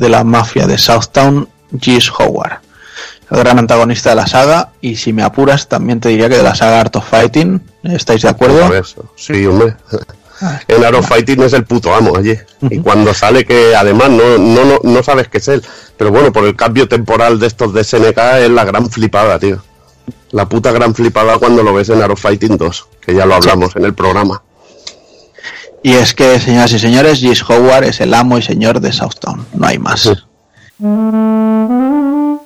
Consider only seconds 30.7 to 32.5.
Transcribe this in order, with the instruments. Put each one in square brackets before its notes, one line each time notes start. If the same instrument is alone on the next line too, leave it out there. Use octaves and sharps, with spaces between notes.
[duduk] G#3
A3
A3
B3
C4
D4
C#4
D4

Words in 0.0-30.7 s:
de la mafia de Southtown, Gis Howard. El gran antagonista de la saga y si me apuras también te diría que de la saga Art of Fighting. ¿Estáis de acuerdo? Eso. Sí, hombre. En Arrow Fighting es el puto amo allí. Y cuando sale que además no, no, no, no sabes qué es él. Pero bueno, por el cambio temporal de estos de SNK es la gran flipada, tío. La puta gran flipada cuando lo ves en Arrow Fighting 2, que ya lo hablamos en el programa. Y es que, señoras y señores, Gis Howard es el amo y señor de Southtown. No hay más.